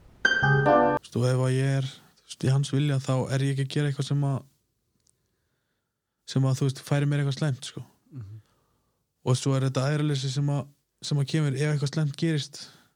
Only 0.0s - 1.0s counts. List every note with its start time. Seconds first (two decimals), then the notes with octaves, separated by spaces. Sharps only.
0.25 G6
0.42 C#2 G4 G#4
0.66 B3 D4 F4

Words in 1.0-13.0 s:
þú veist, og ef að ég er veist, í hans vilja þá er ég ekki að gera eitthvað sem að sem að þú veist, færi mér eitthvað slæmt sko. Og svo er þetta æðraleysi sem að sem að kemur, ef eitthvað slemt gerist